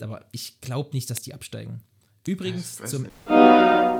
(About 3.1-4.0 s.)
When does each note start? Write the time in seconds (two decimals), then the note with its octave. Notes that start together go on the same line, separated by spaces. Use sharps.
3.29 F#3 G3 B3 D#4 F5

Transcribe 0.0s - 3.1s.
Aber ich glaube nicht, dass die absteigen. Übrigens zum nicht.